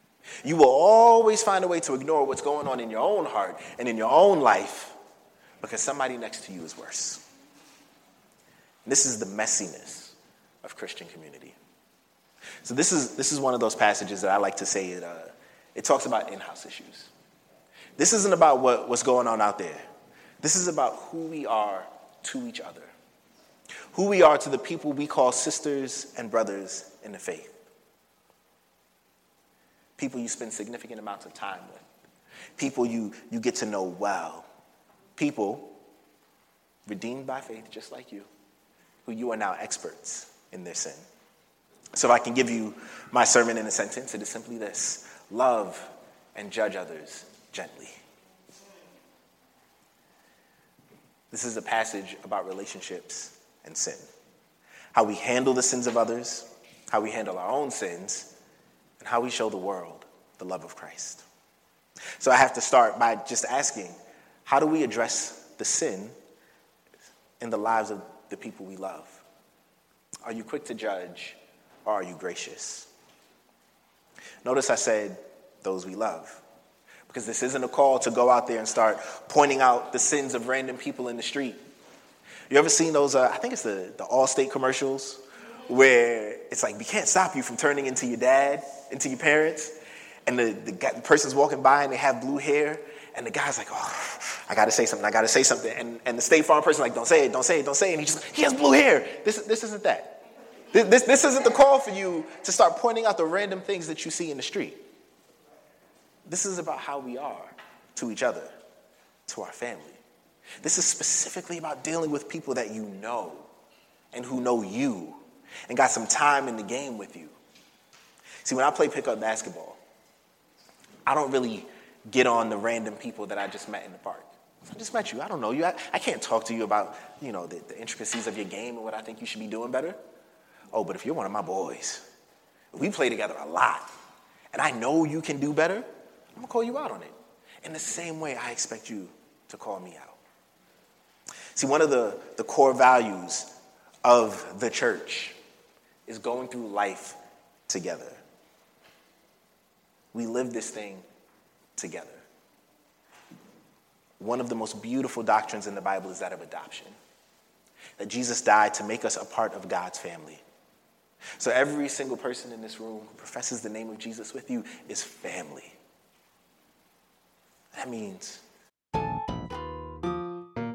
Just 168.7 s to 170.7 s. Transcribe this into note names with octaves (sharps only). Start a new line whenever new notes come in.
D#1 A#1 D3 A4 G#5 A5
E1 A#1 G#2 B5
D#2 F4 F#4 B4
F3 D6 D#6
A#2 A#3